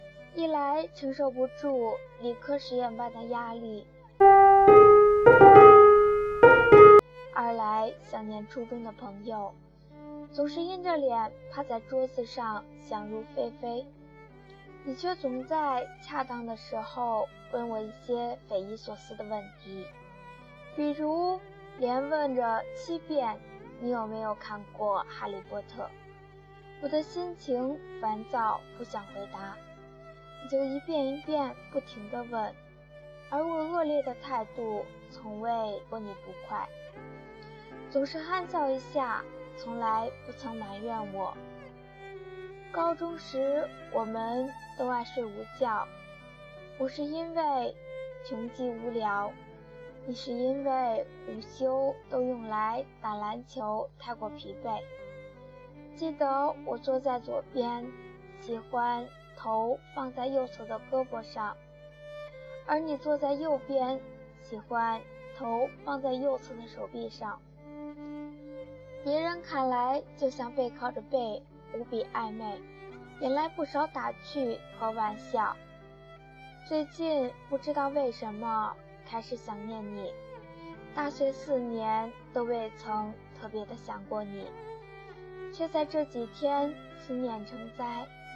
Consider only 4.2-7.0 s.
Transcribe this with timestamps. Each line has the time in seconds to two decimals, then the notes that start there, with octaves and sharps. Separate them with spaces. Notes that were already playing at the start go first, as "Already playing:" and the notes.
Already playing: G4
4.68 G#4
5.26 A#4
5.41 G4
5.55 G#4
6.43 A#4
6.72 G#4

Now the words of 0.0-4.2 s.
一来承受不住理科实验班的压力，